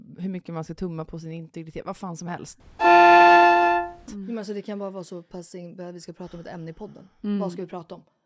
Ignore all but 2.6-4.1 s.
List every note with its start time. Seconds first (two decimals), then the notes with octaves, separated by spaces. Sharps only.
2.82 F4 A5